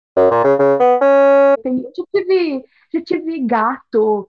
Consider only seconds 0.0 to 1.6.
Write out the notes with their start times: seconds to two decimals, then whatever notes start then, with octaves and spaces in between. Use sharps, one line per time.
0.16 F#2
0.31 A#2
0.44 C#3
0.59 C#3
0.80 B3
1.02 C#4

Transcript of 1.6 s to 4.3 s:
tenho, já tive, já tive gato,